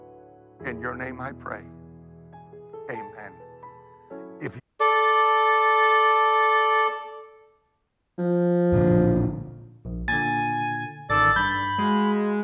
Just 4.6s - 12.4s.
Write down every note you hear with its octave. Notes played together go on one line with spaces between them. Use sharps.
A4 D5
F3
A1 A#2 D3
A#1
A#2 D3 G#5 A6
A1 D#3 A4 D5 E6 A6
G2 B5 G6
G#3 F#4 F5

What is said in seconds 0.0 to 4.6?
In your name I pray. Amen. If